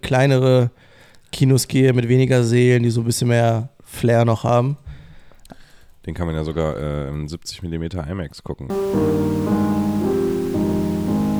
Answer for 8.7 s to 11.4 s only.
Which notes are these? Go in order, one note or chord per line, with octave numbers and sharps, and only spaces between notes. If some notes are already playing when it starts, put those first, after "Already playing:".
Already playing: G3
G2 D#3 A#3
G2 D#3 G#3
F3 C4 G4
F2 D#3 G#3 D#4 G4
G#2 D#3 G#3 C4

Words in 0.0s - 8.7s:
kleinere Kinos gehe mit weniger Seelen, die so ein bisschen mehr Flair noch haben. Den kann man ja sogar äh, in 70 mm IMAX gucken,